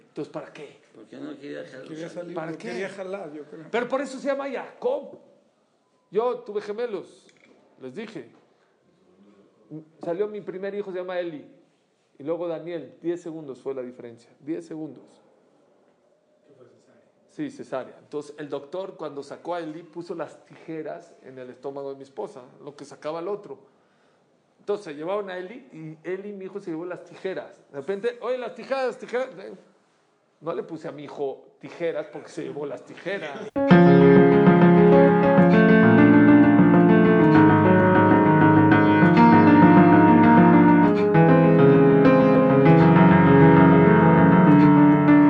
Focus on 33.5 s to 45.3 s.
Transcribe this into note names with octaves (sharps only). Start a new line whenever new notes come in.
C#4
F3
C#3
C#3
F3
G#3
F3
F3
G#3
C#4
C#4
C#4
F3
A3
A3
A#2
D4
D4
D4
D4
F3
F3
A3
A3
D#3
G#2
G#2
F#3
F#3
G#2
G#2
D#3
G#2
G#2
G#2
D#3
F3
A#3
G#2
D4
F3
F3
G#2
A#3
A#3
F3
D4
D4
G#3
G#3
E3
C4
G#3
C#3
C#3
G#3
C4
G#3
C4
C#3
E3
F#2
F#2
F#2
C#3
E3
F#2
C#3
A3
E3
F#2
F#2
D3
D3
D4
D3
D4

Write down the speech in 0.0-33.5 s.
Entonces, ¿para qué? Porque no quería salir, ¿Para qué? quería jalar, yo creo. Pero por eso se llama Jacob. Yo tuve gemelos, les dije. Salió mi primer hijo, se llama Eli. Y luego Daniel, 10 segundos fue la diferencia. 10 segundos. Sí, cesárea. Entonces el doctor cuando sacó a Eli puso las tijeras en el estómago de mi esposa, lo que sacaba el otro. Entonces se llevaron a Eli y Eli, mi hijo, se llevó las tijeras. De repente, oye, las tijeras, tijeras. No le puse a mi hijo tijeras porque se llevó las tijeras.